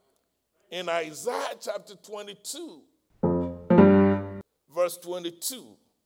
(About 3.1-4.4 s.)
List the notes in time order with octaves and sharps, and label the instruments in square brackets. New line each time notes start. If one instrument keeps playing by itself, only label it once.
[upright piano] F2 F3
F3
G2 G3